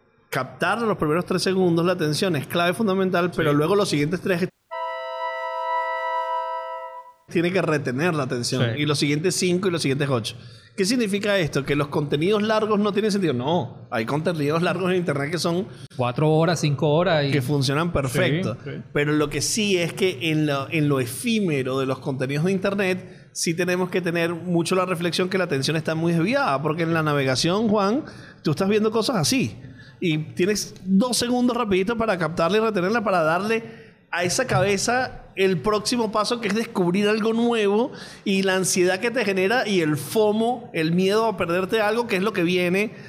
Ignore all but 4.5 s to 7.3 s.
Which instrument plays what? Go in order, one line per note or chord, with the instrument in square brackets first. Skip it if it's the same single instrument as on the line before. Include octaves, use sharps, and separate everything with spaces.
[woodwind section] C5 E5 A#5 B5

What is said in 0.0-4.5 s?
captar los primeros tres segundos la atención es clave fundamental, pero luego los siguientes tres